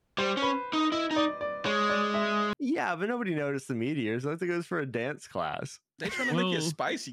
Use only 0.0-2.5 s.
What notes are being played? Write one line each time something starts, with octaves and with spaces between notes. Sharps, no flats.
G3 C5
C#4
B4
D#4
E4 D#5
D#4
D5
D5
G#3 C#5
D5
E5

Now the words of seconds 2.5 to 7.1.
Yeah, but nobody noticed the meteors. I think it was for a dance class. They trying to make it spicy.